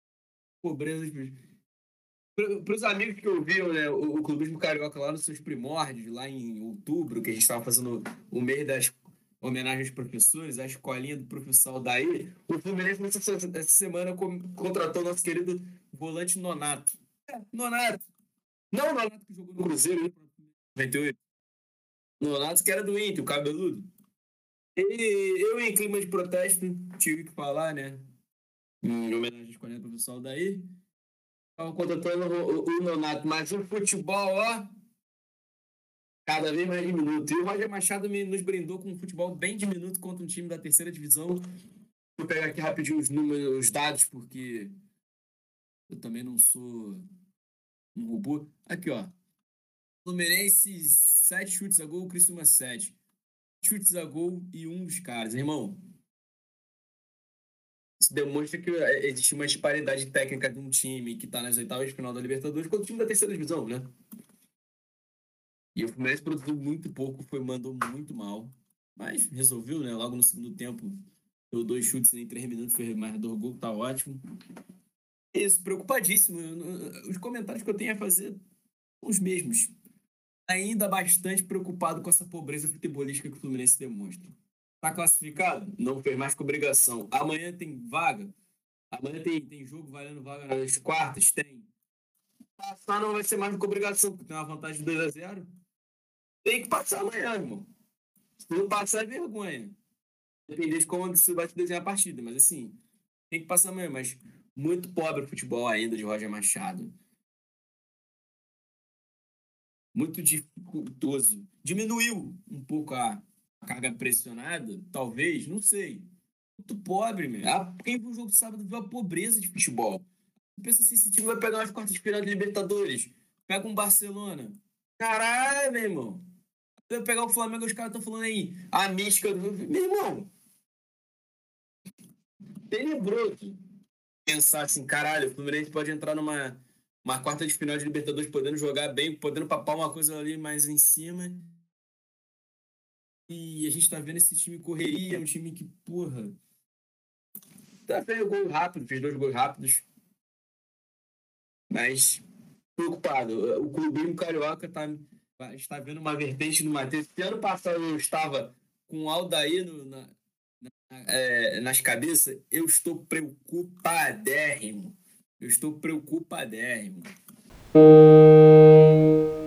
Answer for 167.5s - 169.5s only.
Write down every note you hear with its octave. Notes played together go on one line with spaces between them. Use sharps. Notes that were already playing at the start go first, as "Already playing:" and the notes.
D#3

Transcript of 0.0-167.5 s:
Pobreza de futebol. Para os amigos que ouviram né, o, o Clubismo Carioca lá nos seus primórdios, lá em outubro, que a gente estava fazendo o mês das homenagens aos professores, a escolinha do professor daí, o Fluminense nessa, essa semana contratou nosso querido volante Nonato. É, Nonato. Não o Nonato que jogou no Cruzeiro em 98. Nonato que era do Inter, o cabeludo. E eu, em clima de protesto, tive que falar, né? Em homenagem à escolinha do professor daí. Estava contratando o, o, o Nonato, mas o futebol, ó, cada vez mais diminuto. E o Roger Machado me, nos brindou com um futebol bem diminuto contra um time da terceira divisão. Vou pegar aqui rapidinho os números, os dados, porque eu também não sou um robô. Aqui, ó. Fluminense, 7 chutes a gol, Criciúma 7. Chutes a gol e um dos caras. Irmão, isso demonstra que é, existe uma disparidade técnica de um time que tá nas oitavas de final da Libertadores contra o time da terceira divisão, né? E o Fluminense produziu muito pouco, foi mandou muito mal. Mas resolveu, né? Logo no segundo tempo, deu dois chutes em três minutos, fez mais dois gols, tá ótimo. Isso, preocupadíssimo. Os comentários que eu tenho a fazer são os mesmos. Ainda bastante preocupado com essa pobreza futebolística que o Fluminense demonstra. Tá classificado? Não fez mais que obrigação. Amanhã tem vaga? Amanhã tem, tem jogo valendo vaga nas quartas? Tem. Passar não vai ser mais que obrigação, porque tem uma vantagem de 2x0. Tem que passar amanhã, irmão. Se não passar, é vergonha. Depende de como você vai se desenhar a partida, mas assim, tem que passar amanhã. Mas muito pobre o futebol ainda de Roger Machado. Muito dificultoso. Diminuiu um pouco a carga pressionada, talvez, não sei. Muito pobre, meu. Ah, Quem viu o jogo sábado viu a pobreza de futebol. Pensa assim, esse time vai pegar umas quartas de final de Libertadores. Pega um Barcelona. Caralho, meu irmão. Vai pegar o Flamengo, os caras estão falando aí. A mística do. Meu irmão. Tenebroso. Pensar assim, caralho, o Fluminense pode entrar numa uma quarta de final de Libertadores, podendo jogar bem, podendo papar uma coisa ali mais em cima. E a gente tá vendo esse time correria, um time que, porra. Tá fez gol rápido, fez dois gols rápidos. Mas preocupado. O clubismo carioca tá, está vendo uma vertente no Matheus. Se ano passado eu estava com o Aldair no, na, na, é, nas cabeças, eu estou preocupadérrimo. Eu estou preocupadérrimo.